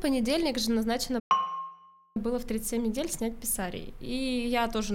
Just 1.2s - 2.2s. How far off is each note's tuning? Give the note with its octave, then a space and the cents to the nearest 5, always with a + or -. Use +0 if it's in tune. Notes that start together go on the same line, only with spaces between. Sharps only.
C6 +40